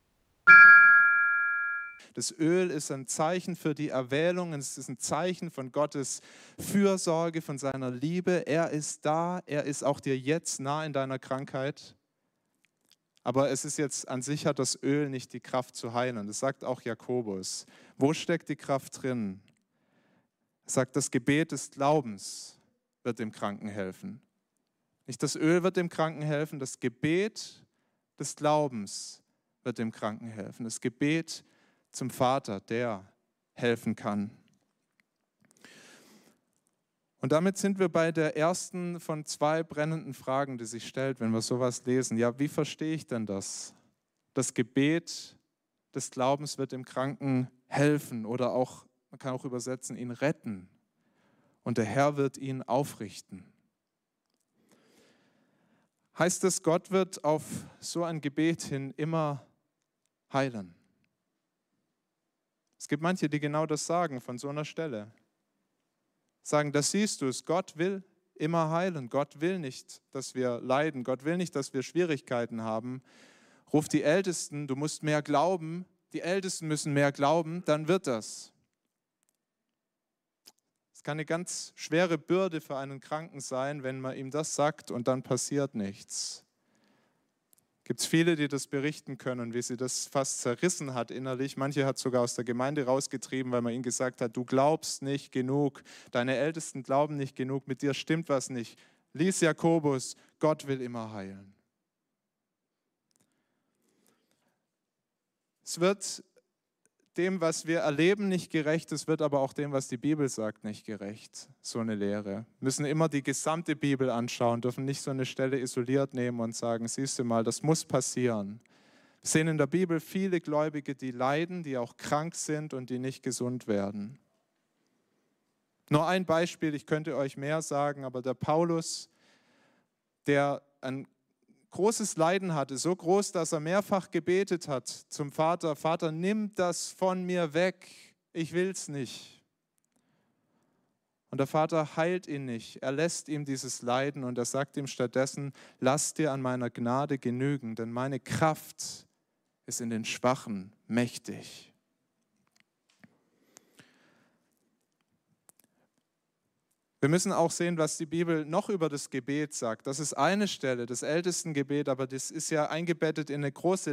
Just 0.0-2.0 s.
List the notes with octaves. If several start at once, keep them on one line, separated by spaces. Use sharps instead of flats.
F6 G#6 D7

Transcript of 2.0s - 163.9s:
Das Öl ist ein Zeichen für die Erwählung. Es ist ein Zeichen von Gottes Fürsorge, von seiner Liebe. Er ist da. Er ist auch dir jetzt nah in deiner Krankheit. Aber es ist jetzt an sich hat das Öl nicht die Kraft zu heilen. Das sagt auch Jakobus. Wo steckt die Kraft drin? Er sagt, das Gebet des Glaubens wird dem Kranken helfen. Nicht das Öl wird dem Kranken helfen, das Gebet des Glaubens wird dem Kranken helfen. Das Gebet zum Vater, der helfen kann. Und damit sind wir bei der ersten von zwei brennenden Fragen, die sich stellt, wenn wir sowas lesen. Ja, wie verstehe ich denn das? Das Gebet des Glaubens wird dem Kranken helfen oder auch, man kann auch übersetzen, ihn retten. Und der Herr wird ihn aufrichten. Heißt es, Gott wird auf so ein Gebet hin immer heilen? Es gibt manche, die genau das sagen von so einer Stelle sagen, das siehst du es, Gott will immer heilen. Gott will nicht, dass wir leiden. Gott will nicht, dass wir Schwierigkeiten haben. Ruf die Ältesten, du musst mehr glauben, die Ältesten müssen mehr glauben, dann wird das. Es kann eine ganz schwere Bürde für einen Kranken sein, wenn man ihm das sagt und dann passiert nichts. Gibt es viele, die das berichten können, wie sie das fast zerrissen hat innerlich. Manche hat sogar aus der Gemeinde rausgetrieben, weil man ihnen gesagt hat, du glaubst nicht genug, deine Ältesten glauben nicht genug, mit dir stimmt was nicht. Lies Jakobus, Gott will immer heilen. Es wird dem, was wir erleben, nicht gerecht, es wird aber auch dem, was die Bibel sagt, nicht gerecht. So eine Lehre. Wir müssen immer die gesamte Bibel anschauen, dürfen nicht so eine Stelle isoliert nehmen und sagen, siehst du mal, das muss passieren. Wir sehen in der Bibel viele Gläubige, die leiden, die auch krank sind und die nicht gesund werden. Nur ein Beispiel, ich könnte euch mehr sagen, aber der Paulus, der ein großes Leiden hatte, so groß, dass er mehrfach gebetet hat zum Vater, Vater, nimm das von mir weg, ich will es nicht. Und der Vater heilt ihn nicht, er lässt ihm dieses Leiden und er sagt ihm stattdessen, lass dir an meiner Gnade genügen, denn meine Kraft ist in den Schwachen mächtig. Wir müssen auch sehen, was die Bibel noch über das Gebet sagt. Das ist eine Stelle, das ältesten Gebet, aber das ist ja eingebettet in eine große